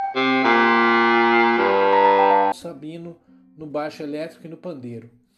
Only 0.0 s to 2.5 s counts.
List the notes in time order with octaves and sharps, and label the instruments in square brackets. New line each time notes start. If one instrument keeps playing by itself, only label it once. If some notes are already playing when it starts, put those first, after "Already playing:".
Already playing: [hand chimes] G5
[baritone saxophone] C3
A#2
G2
[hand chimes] A#5
A5
G5
F5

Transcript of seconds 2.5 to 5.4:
Sabino no baixo elétrico e no pandeiro.